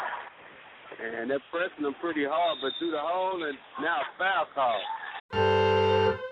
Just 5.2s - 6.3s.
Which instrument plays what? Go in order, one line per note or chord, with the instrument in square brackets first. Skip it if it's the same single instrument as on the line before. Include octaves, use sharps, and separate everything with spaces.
[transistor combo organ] G2 A4 F6 [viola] C5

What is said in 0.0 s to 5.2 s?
And they're pressing them pretty hard, but through the hole, and now a foul call.